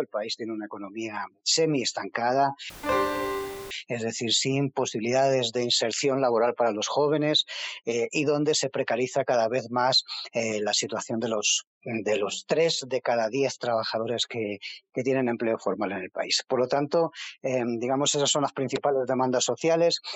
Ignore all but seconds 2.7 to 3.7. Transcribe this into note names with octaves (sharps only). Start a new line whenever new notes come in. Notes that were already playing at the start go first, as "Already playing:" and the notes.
D4 G4 C5 D5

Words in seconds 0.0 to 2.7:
El país tiene una economía semi estancada,